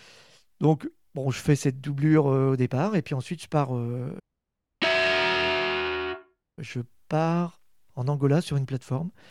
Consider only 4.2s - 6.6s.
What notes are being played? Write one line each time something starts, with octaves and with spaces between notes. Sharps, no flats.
F#4 E5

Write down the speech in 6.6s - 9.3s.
je pars en Angola sur une plateforme.